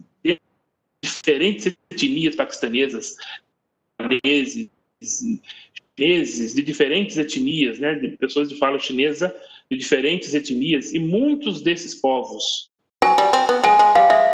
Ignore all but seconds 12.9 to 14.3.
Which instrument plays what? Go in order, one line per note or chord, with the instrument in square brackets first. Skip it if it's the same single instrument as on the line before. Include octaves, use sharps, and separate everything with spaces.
[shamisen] F#3 [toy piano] G#5
[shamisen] G3
C4
B3
[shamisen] G#3 [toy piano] G#5
[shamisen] G#3
[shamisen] G3 [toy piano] F5
[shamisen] G#3 [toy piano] E5